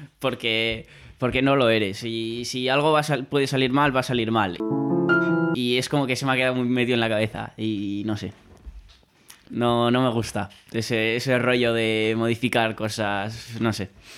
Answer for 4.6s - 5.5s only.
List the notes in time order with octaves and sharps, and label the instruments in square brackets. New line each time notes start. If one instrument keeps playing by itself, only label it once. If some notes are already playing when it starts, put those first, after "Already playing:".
Already playing: [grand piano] A3 E4
C#3
F3
E4 F6
E3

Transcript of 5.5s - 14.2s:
Y es como que se me ha quedado muy medio en la cabeza y no sé. No, no me gusta ese, ese rollo de modificar cosas, no sé.